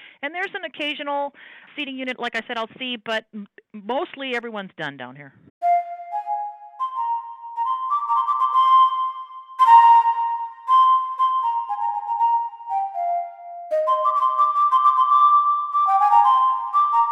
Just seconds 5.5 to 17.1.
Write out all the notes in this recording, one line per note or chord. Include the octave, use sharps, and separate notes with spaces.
F5
G#5
C6
A#5
A#5
C6
D6
A#5
C6
D6
C6
C6
C6
A#5
C6
C6
A#5
G#5
A#5
G#5
A#5
A#5
G5
F5
D#5
C6
D6
D6
C6
D6
D6
C6
D6
C6
D6
D6
G5
G#5
A#5
C6
D6
A#5